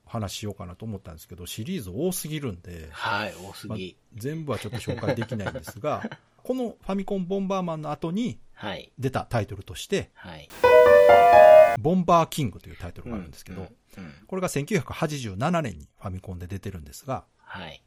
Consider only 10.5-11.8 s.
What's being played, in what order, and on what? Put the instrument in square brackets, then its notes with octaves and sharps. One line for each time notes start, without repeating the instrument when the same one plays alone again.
[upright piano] B4
[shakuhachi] D#5
[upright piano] D5
[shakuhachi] D5
[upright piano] F5
[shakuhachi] D#5 [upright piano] G#5